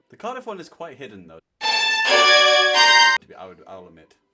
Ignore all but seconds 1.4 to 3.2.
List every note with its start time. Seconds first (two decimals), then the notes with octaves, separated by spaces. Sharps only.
1.62 A5
2.05 F#4 D5 G#6
2.73 A#5 C6 G6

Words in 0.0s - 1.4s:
the Cardiff one is quite hidden though.